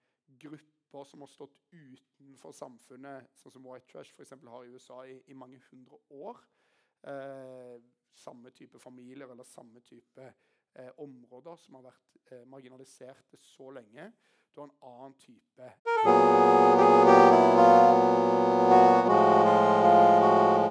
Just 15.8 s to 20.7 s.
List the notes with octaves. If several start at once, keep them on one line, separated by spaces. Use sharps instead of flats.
A#4
A4
A#2 F#3 B3 G#4
G4
G#4
G4
E4
F4
F#4
A2 F3 G#3 F#4
F4
F4
F#4